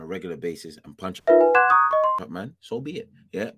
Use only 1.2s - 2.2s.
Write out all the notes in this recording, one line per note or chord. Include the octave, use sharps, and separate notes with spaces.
D#4 F4 A#4 B4 E5
B4 G#5
F#5 C6 D6 F#6 G#6 E7
A#5 C#6 D#6 F#6 G#6
D#5 C#6
C6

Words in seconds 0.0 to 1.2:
a regular basis and punch